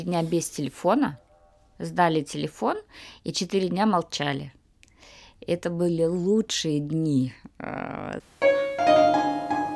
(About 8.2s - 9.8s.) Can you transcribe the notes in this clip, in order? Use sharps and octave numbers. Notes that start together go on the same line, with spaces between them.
C#5
F5
D#5
F5
G#5
G#5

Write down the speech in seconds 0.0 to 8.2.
дня без телефона, сдали телефон и четыре дня молчали. Это были лучшие дни э,